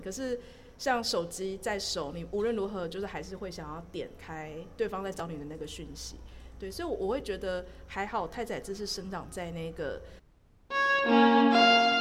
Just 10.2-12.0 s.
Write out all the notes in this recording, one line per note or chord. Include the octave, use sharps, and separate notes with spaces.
C#5
A#3 C#4
F5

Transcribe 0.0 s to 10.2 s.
可是像手机在手，你无论如何就是还是会想要点开对方在找你的那个讯息。对，所以我我会觉得还好，太宰治是生长在那个